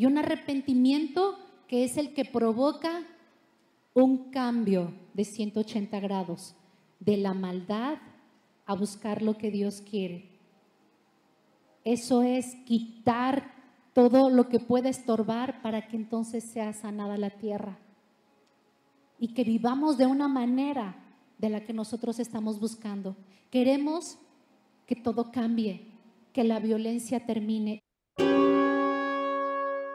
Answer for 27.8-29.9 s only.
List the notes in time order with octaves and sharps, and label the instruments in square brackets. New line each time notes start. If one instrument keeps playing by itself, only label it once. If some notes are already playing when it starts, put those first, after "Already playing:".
[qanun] C#4 G4 B4 [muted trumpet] C#5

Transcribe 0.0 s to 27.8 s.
un arrepentimiento que es el que provoca un cambio de 180 grados, de la maldad a buscar lo que Dios quiere. Eso es quitar todo lo que puede estorbar para que entonces sea sanada la tierra y que vivamos de una manera de la que nosotros estamos buscando. Queremos que todo cambie, que la violencia termine.